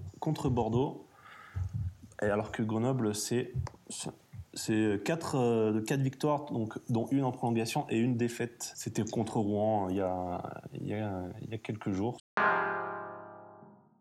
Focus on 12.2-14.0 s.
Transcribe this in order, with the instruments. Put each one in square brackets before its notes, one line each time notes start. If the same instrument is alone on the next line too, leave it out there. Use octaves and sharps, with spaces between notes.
[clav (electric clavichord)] G#2 C3 F3 G3 G#3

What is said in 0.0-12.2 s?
contre Bordeaux. Et alors que Grenoble, c'est c'est quatre, euh, quatre victoires, donc, dont une en prolongation et une défaite. C'était contre Rouen il y, a, il, y a, il y a quelques jours.